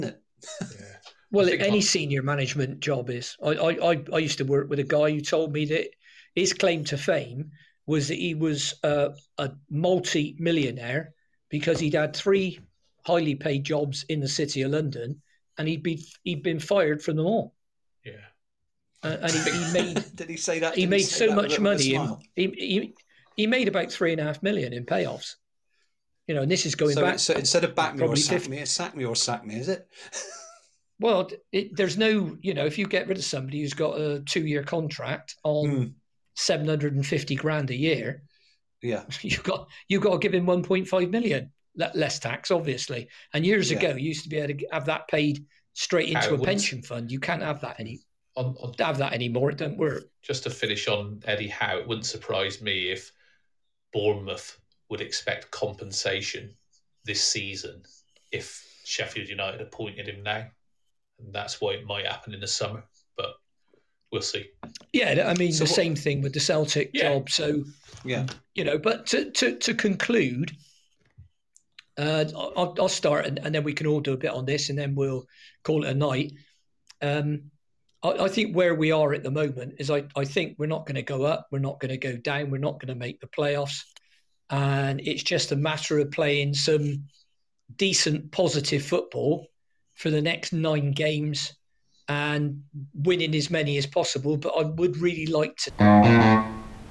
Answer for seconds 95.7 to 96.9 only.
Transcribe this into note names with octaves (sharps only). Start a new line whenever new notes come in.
G#2
A#2
A2